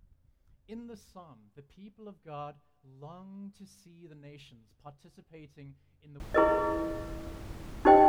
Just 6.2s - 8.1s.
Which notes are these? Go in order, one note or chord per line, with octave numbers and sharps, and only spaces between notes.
E4 G#4 B4 D#5
D#4 G4 C5 D#5 G5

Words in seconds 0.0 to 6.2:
In the psalm, the people of God long to see the nations participating in the